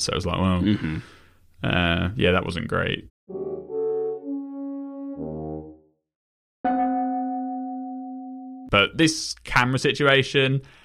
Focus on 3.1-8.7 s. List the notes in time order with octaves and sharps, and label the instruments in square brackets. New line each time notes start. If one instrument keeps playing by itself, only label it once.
[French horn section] D#2 C#3 F#3 G#3 G4
C#3 F#4 A4
C#4
D#2
[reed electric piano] C4 F#5